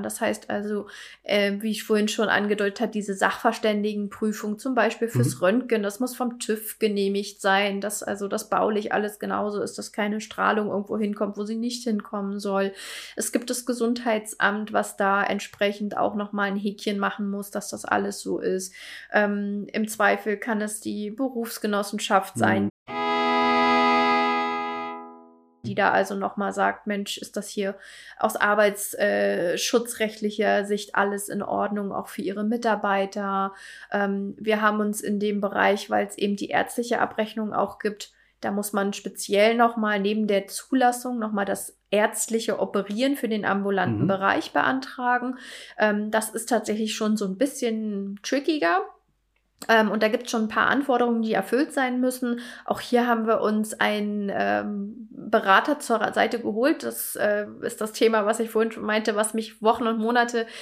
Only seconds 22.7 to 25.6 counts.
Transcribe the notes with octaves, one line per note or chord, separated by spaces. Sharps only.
B3 E4 G#4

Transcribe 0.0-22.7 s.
Mhm. Das heißt also, äh, wie ich vorhin schon angedeutet habe, diese Sachverständigenprüfung zum Beispiel fürs mhm. Röntgen, das muss vom TÜV genehmigt sein, dass also das baulich alles genauso ist, dass keine Strahlung irgendwo hinkommt, wo sie nicht hinkommen soll. Es gibt das Gesundheitsamt, was da entsprechend auch nochmal ein Häkchen machen muss, dass das das alles so ist. Ähm, Im Zweifel kann es die Berufsgenossenschaft sein, mhm.